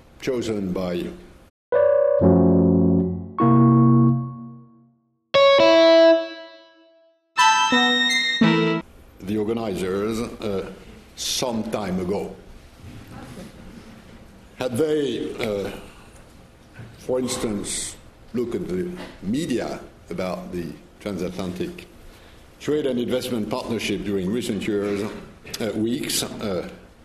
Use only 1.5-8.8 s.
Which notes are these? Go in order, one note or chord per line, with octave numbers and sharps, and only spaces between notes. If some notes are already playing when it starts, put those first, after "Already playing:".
B4 C#5 D5
F#2 F3 A3 C#4 F#4
C3 A#3 E4 C#6
C#5
E4
A5 B5 E6 G6
B3 A#6
C7
E3 A3 E4 A#4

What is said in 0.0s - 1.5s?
chosen by